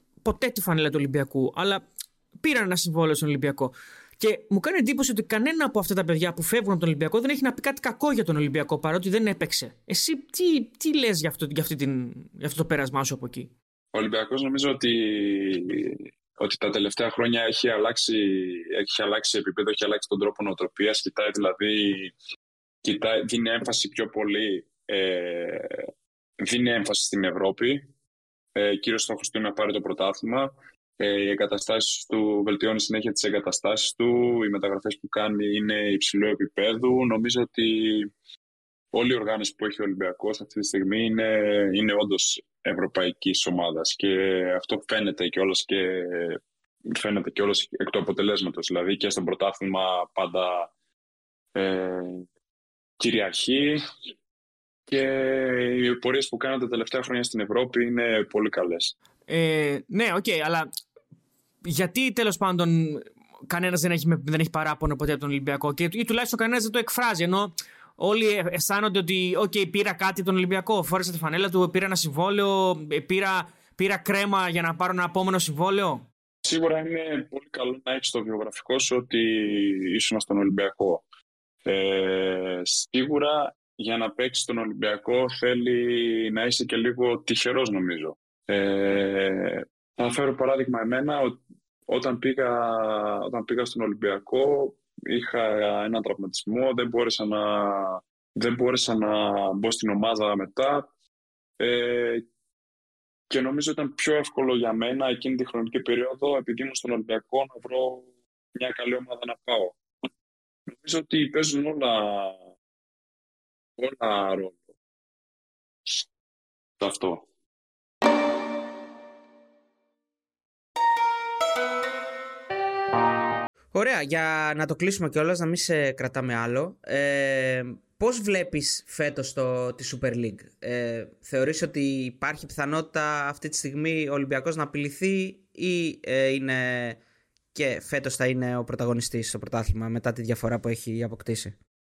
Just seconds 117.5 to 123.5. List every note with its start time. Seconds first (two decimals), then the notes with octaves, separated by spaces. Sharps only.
118.02 A#3 D4 D5
120.76 A#5
120.97 A#4
121.41 E5
121.56 B3
121.83 C4
122.50 G4 D5
122.93 A#2 D#4 A#4